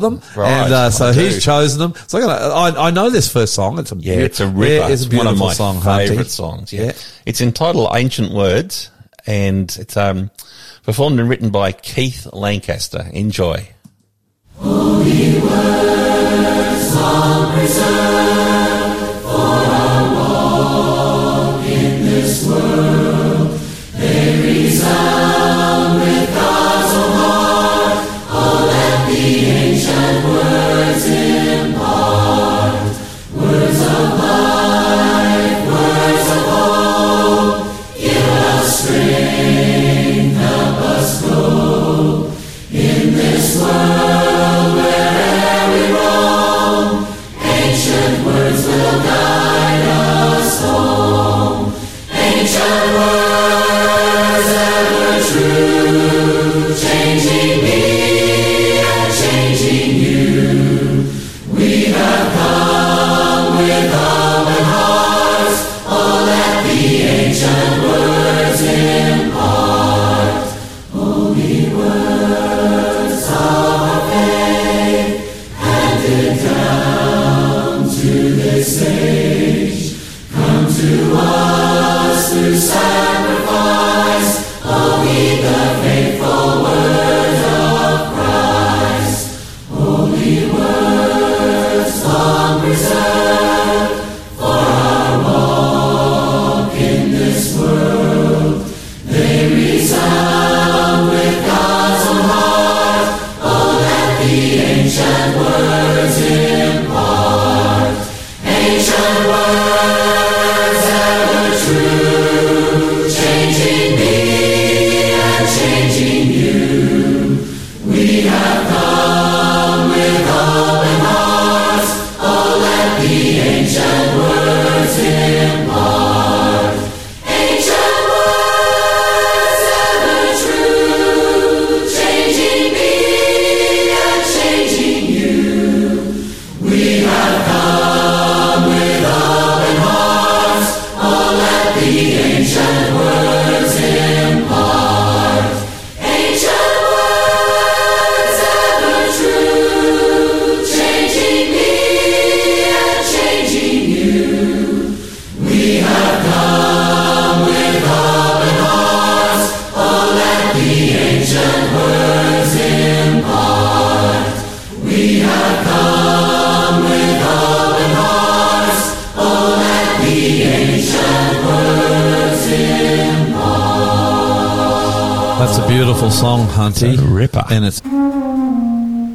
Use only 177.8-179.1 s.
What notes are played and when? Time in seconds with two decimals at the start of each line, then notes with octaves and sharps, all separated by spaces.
177.84 C4
177.89 C#4
178.11 C#4
178.19 C4
178.35 C4
178.47 A#3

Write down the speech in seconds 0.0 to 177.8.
them, Right, and uh, so he's chosen them. So I'm gonna, I, I know this first song. It's a Yeah, it's a ripper. it's a one of my song, Hunty. favourite songs. Yeah. Yeah. It's entitled Ancient Words and it's um, performed and written by Keith Lancaster. Enjoy. Holy words preserved. It's